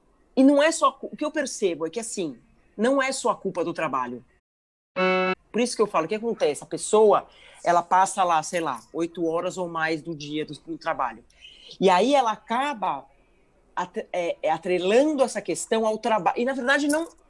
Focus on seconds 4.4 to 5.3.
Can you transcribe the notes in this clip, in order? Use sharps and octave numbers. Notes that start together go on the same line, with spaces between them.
F#3 C#5 F#5 E6